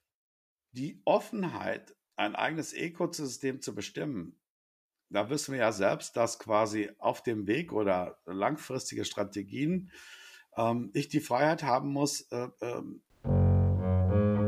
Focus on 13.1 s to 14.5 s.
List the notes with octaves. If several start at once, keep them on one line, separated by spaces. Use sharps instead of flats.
F#1
F#2
G#2